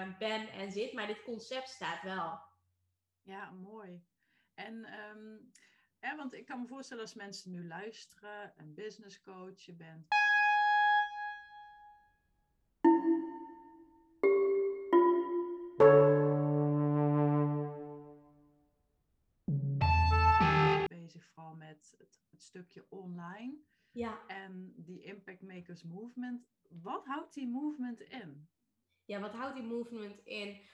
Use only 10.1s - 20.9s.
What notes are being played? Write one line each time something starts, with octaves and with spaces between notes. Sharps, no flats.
G#5
E4
G4
F4
D3 A4 C#5
C#3
E2 A5
A4
D#3 G4 G#5